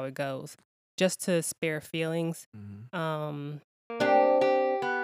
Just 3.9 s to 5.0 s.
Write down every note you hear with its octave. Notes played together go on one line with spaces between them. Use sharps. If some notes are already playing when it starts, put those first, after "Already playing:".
Already playing: A#3
C4 D4 G4
G4
B3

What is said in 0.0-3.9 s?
it goes. Just to spare feelings. Mhm. Um